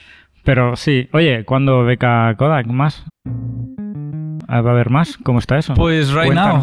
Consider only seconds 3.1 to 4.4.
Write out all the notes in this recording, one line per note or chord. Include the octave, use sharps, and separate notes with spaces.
B1 A#2 C4
G#3
D3
D#3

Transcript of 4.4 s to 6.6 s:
¿Va a haber más? ¿Cómo está eso? Pues right Cuéntanos.